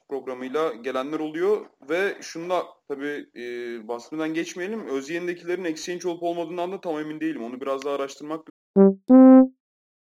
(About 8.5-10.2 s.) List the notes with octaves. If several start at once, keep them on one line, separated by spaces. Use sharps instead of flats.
G3
C4